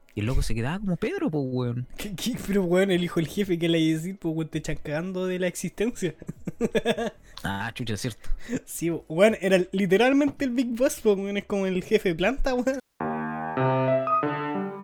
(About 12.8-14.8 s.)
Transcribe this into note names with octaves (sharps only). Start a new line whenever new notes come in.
D#2
C3
E5
D#6
D3
G3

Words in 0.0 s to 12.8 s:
Y el loco se quedaba como Pedro, pues weón. ¿Qué- qué? Pero bueno, el hijo del jefe, que le hay decir? Pues weón, te echan cagando de la existencia. Ah, chucha, es cierto. Sí, weón, era literalmente el Big Boss, pues, weón, es como el jefe planta, weón,